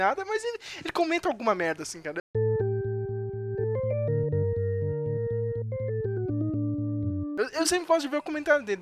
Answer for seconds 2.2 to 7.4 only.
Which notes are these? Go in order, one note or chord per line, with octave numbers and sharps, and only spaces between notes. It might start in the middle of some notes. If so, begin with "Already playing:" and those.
A2 A4
A2 G4
A2
A2
A2
A2 A4
C5
A2
D5
D3 A#4
G2 A#4
G2
D3
A2
A2
A2
C5
A2
A4
A2 G4
F#4
A2 D4
D#4
A2 D4
A2
F#2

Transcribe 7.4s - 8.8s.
Eu, eu sempre gosto de ver o comentário dele.